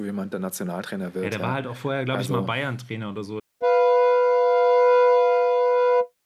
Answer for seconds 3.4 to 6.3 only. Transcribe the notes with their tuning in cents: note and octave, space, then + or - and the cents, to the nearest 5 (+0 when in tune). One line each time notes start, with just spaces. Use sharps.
B4 +0 F5 +0